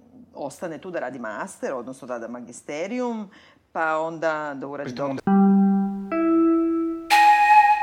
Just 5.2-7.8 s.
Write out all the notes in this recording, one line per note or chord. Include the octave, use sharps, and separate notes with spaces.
G3
E4
G#5 A#6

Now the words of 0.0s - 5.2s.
ostane tu da radi master, odnosno da da magisterijum, pa onda da uradi doktorsku tezu.